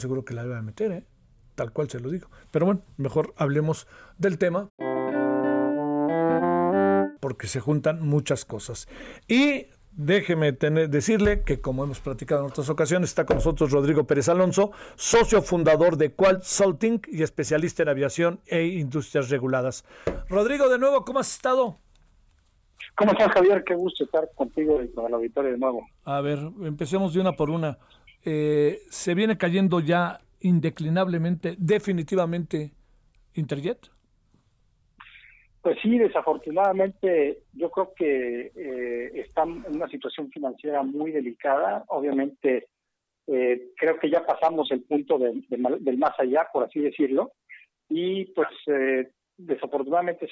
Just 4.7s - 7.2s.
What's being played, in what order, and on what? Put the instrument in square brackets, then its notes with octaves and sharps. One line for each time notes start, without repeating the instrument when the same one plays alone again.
[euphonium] C3 [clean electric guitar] E4
[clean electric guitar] E4
C4
[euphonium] C3 [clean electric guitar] D4
[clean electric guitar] D4
[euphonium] D3
[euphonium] E3 [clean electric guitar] E4
[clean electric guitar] C4
[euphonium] F3
[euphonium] G3 [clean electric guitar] D4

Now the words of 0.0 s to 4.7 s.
seguro que la deba de meter, ¿eh? Tal cual se lo digo. Pero bueno, mejor hablemos del tema